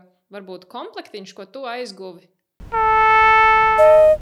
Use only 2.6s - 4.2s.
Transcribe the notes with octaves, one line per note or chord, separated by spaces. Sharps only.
A4
D#5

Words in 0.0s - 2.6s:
varbūt, komplektiņš, ko tu aizguvi,